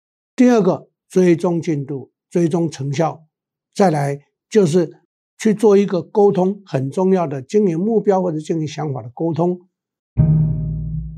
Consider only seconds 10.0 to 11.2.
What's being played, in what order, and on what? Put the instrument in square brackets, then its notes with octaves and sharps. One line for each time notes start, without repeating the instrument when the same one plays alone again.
[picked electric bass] A#1 C3 D#3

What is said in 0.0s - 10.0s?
第二个，追踪进度、追踪成效；再来就是去做一个沟通，很重要的经营目标或者经营想法的沟通。